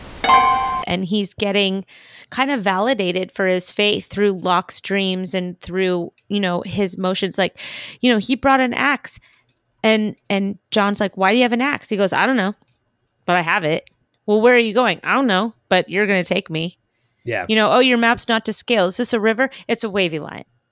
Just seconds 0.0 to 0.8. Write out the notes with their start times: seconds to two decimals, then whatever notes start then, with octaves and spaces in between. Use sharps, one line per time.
0.24 F#5
0.29 C6
0.34 G5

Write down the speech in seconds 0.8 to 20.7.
and he's getting kind of validated for his faith through Locke's dreams and through, you know, his motions. Like, you know, he brought an axe and and John's like, Why do you have an axe? He goes, I don't know, but I have it. Well, where are you going? I don't know, but you're gonna take me. Yeah. You know, oh, your map's not to scale. Is this a river? It's a wavy line.